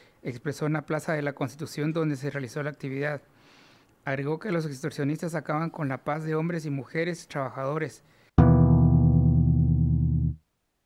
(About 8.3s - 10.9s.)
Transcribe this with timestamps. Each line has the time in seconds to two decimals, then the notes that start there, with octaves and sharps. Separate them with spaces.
8.38 D#2 B2 E3